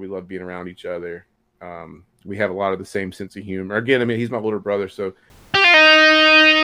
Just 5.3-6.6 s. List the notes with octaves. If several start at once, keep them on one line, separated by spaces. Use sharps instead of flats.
G4
F4
D#4